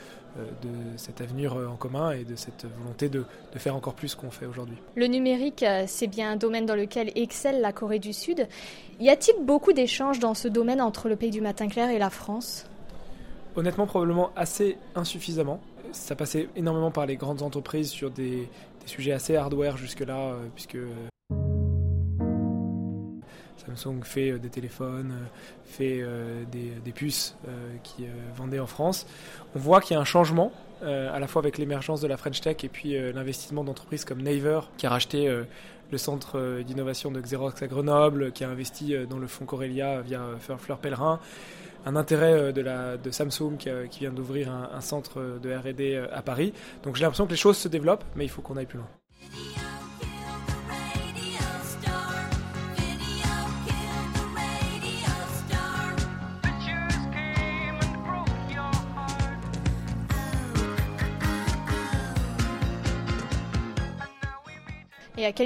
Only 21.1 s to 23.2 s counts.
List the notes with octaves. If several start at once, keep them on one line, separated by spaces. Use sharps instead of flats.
F2 C#3 G#3
G#2 F#3 A#3 D#4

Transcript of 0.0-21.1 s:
de, cet avenir en commun et de cette volonté de, de faire encore plus qu'on fait aujourd'hui. Le numérique, euh, c'est bien un domaine dans lequel excelle la Corée du Sud. Y a-t-il beaucoup d'échanges dans ce domaine entre le pays du matin clair et la France? Honnêtement, probablement assez insuffisamment. Ça passait énormément par les grandes entreprises sur des sujets assez hardware jusque-là, puisque